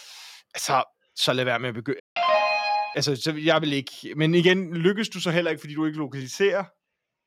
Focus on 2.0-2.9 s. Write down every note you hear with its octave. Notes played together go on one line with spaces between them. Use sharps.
F5
C6
D#5
G#5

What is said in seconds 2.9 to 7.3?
Altså, så jeg vil ikke. Men igen, lykkes du så heller ikke, fordi du ikke lokaliserer?